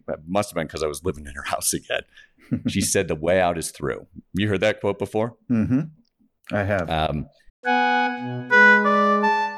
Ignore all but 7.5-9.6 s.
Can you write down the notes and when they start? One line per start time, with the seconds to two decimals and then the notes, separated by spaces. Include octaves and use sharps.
7.66 B3 F#5 G#5
8.19 B2
8.52 G#3 B4
8.85 D5
9.23 A5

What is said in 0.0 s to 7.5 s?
It must have been because I was living in her house again. she said, "The way out is through." You heard that quote before? Mm-hmm. I have. Um,